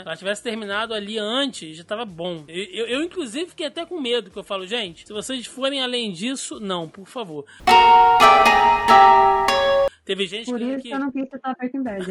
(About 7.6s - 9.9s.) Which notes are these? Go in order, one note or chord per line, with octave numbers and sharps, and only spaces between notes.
F#4 A4 A#4
G#4 D5 E5 G5
G#4 A#5
G4 E5 G#5 A#5
C#5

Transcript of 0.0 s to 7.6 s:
Se ela tivesse terminado ali antes, já tava bom. Eu, eu, eu, inclusive, fiquei até com medo, que eu falo, gente, se vocês forem além disso, não, por favor.